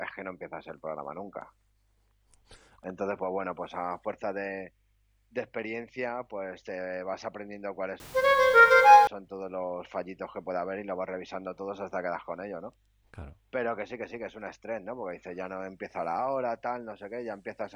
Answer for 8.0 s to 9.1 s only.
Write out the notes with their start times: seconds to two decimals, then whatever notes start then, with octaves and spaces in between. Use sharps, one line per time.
8.15 C5
8.23 C#5
8.38 C5
8.53 A#4
8.70 C5
8.84 G#5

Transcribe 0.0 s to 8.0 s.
es que no empiezas el programa nunca. Entonces, pues bueno, pues a fuerza de, de experiencia, pues te vas aprendiendo cuáles